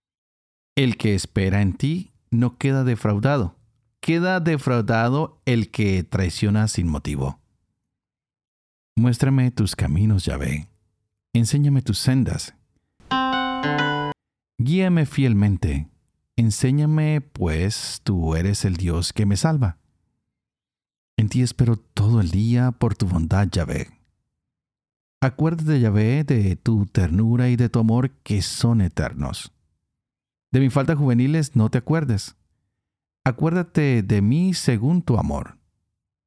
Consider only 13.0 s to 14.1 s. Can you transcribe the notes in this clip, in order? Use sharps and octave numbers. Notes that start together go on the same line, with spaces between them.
C4
F#5
D3
B4